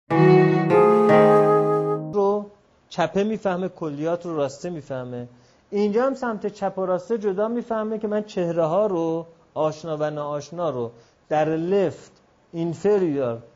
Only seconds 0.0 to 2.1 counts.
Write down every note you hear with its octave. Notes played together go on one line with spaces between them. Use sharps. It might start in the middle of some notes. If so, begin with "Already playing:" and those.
D#3 E3 F#3 F#4
F3 A3 G#4
D#3 C4